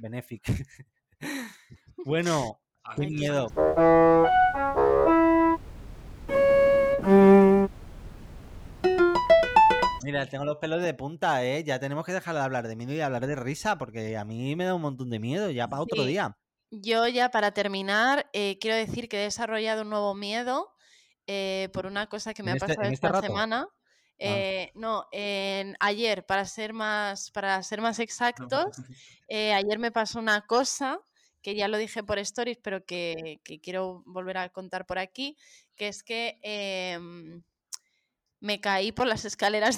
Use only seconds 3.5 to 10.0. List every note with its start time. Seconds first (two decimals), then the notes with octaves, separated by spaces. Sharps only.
3.57 D#2
3.76 E3
4.24 F#5
4.54 C#4
4.75 C#2
5.06 E4
6.31 C#5
7.03 G3
8.84 F#4
8.98 F4
9.15 B5
9.30 E5
9.43 B4
9.56 A5
9.70 B4
9.82 B5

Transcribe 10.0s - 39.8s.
Mira, tengo los pelos de punta, ¿eh? Ya tenemos que dejar de hablar de miedo y hablar de risa, porque a mí me da un montón de miedo, ya para otro Sí. día. Yo ya para terminar, eh, quiero decir que he desarrollado un nuevo miedo eh, por una cosa que me ¿En ha este- pasado este esta rato? Ah. semana. Eh, no, en, ayer, para ser más, para ser más exactos, ayer me pasó una cosa que ya lo dije por stories, pero que, que quiero volver a contar por aquí, que es que em, me caí por las escaleras